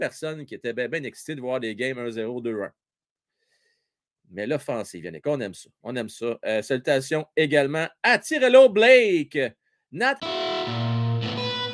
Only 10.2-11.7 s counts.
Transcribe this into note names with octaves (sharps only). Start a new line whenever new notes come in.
E4 F#4
A#2
A2 B3
B4